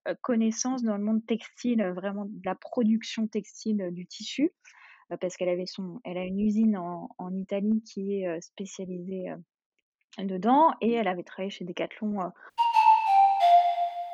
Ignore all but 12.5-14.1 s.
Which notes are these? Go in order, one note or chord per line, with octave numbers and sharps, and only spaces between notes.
A#5
A5
G5
F5